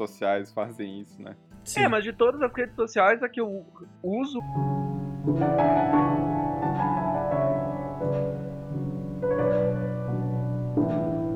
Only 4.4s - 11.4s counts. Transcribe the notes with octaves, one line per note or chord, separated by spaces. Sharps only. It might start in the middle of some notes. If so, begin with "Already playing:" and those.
Already playing: C#3 G#5
C#3 F#3
C#3 E3
D5 F#5
E5 G#5
F#5 A5
C#3 E3 A5 C#6
C#3 F#3 F#5 A5
G#5 B5
E5 G#5
D5 F#5
C#3 F#3 C#5 E5
C#3 F#3 B4 D5
C#3 F#3
B4
C#5
B2 F#3 B4 D5
B2 F#3
A2 E3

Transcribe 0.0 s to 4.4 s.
sociais fazem isso, né? Sim. É, mas de todas as redes sociais, a que eu uso